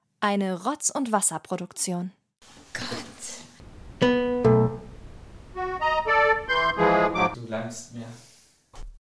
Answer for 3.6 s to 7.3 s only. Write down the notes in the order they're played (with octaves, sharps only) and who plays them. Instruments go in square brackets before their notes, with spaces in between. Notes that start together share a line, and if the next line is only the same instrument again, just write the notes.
[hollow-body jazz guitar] B3
[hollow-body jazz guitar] B1 [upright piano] A3
[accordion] F#4
D#5 A#5
A4 D5
E3 C6 G6
E3 F3 G#3 G#4
G#2 F3 F#3 D6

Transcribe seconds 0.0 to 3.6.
Eine Rotz- und Wasserproduktion. Gott.